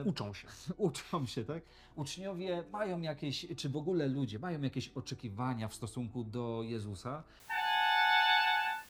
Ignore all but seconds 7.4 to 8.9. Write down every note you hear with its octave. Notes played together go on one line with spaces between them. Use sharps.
F#5 G#5 A5